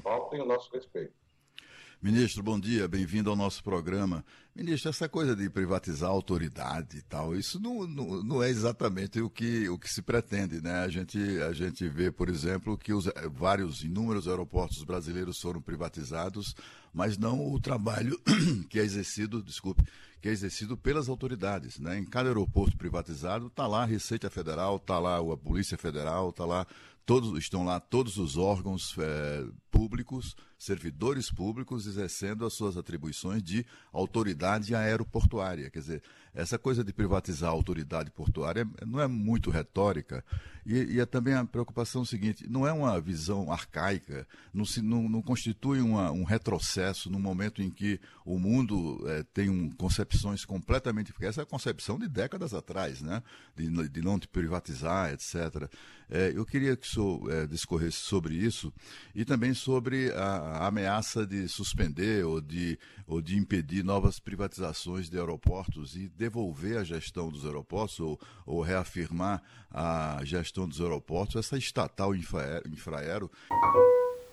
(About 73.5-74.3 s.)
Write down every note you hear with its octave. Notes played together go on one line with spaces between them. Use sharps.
A#5
C#6
B4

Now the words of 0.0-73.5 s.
Paulo, tem o nosso respeito. Ministro, bom dia, bem-vindo ao nosso programa. Ministro, essa coisa de privatizar a autoridade e tal, isso não, não, não, é exatamente o que, o que se pretende, né? A gente, a gente vê, por exemplo, que os vários, inúmeros aeroportos brasileiros foram privatizados, mas não o trabalho que é exercido, desculpe, que é exercido pelas autoridades. Né? Em cada aeroporto privatizado está lá a Receita Federal, está lá a Polícia Federal, está lá todos estão lá todos os órgãos é, públicos, servidores públicos exercendo as suas atribuições de autoridade aeroportuária. Quer dizer, essa coisa de privatizar a autoridade portuária não é muito retórica e, e é também a preocupação seguinte: não é uma visão arcaica, não, se, não, não constitui uma, um retrocesso no momento em que o mundo é, tem um, concepções completamente. Essa é a concepção de décadas atrás, né? de, de não te privatizar, etc. É, eu queria que o senhor é, discorresse sobre isso e também sobre a, a, ameaça de suspender ou de, ou de impedir novas privatizações de aeroportos e devolver a gestão dos aeroportos ou, ou reafirmar a gestão dos aeroportos, essa estatal Infraero,